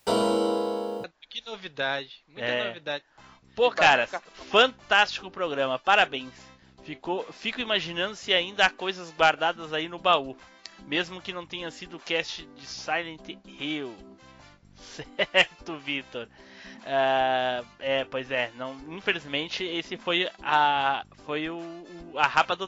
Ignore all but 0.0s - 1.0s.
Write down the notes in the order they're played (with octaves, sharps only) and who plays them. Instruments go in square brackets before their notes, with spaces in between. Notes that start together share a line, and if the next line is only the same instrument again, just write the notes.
[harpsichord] G#3 A#3 B3 C#4 E4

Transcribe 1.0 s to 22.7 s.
É, que novidade. Muita É. novidade. Pô, cara, fantástico programa, parabéns. Ficou, fico imaginando se ainda há coisas guardadas aí no baú. Mesmo que não tenha sido o cast de Silent Hill. Certo, Vitor. Ah, é, pois é, não, infelizmente esse foi a foi o, o- a rapa do